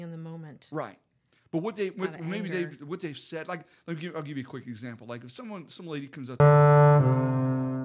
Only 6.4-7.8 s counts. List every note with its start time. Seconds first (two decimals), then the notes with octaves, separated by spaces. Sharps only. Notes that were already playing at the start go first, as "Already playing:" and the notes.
Already playing: D3
7.03 C3